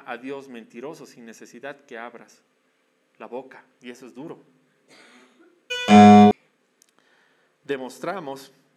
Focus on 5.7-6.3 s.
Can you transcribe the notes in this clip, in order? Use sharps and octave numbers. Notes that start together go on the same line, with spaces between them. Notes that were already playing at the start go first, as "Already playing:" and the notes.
Already playing: B4
G#2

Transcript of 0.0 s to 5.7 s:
a Dios mentiroso sin necesidad que abras la boca, y eso es duro.